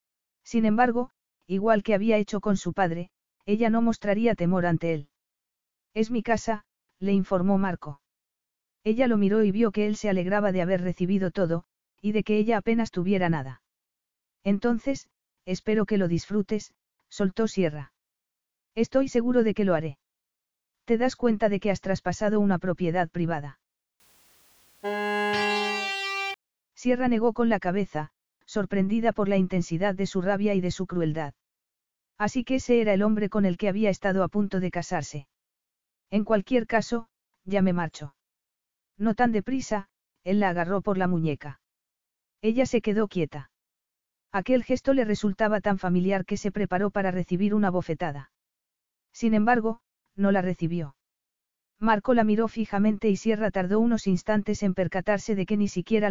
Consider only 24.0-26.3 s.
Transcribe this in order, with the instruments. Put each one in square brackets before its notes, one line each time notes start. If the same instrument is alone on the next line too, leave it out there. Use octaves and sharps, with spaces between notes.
[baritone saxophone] G#3
[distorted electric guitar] G4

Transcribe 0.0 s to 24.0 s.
Sin embargo, igual que había hecho con su padre, ella no mostraría temor ante él. Es mi casa, le informó Marco. Ella lo miró y vio que él se alegraba de haber recibido todo, y de que ella apenas tuviera nada. Entonces, espero que lo disfrutes, soltó Sierra. Estoy seguro de que lo haré. Te das cuenta de que has traspasado una propiedad privada.